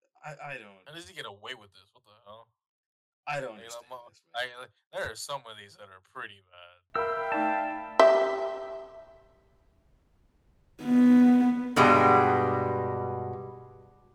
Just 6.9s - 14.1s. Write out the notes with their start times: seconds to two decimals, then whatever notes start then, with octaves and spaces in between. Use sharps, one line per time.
6.96 A#4 E5 F5 G5 B5 E6
7.32 A3 D#4 D5 A5
7.99 G4 E5
10.84 B3
11.76 G2 B2 G3 G#3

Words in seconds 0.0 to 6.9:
I, I don't How does he get away with this? What the hell? I don't Like, understand this. I, like, there are some of these that are pretty bad.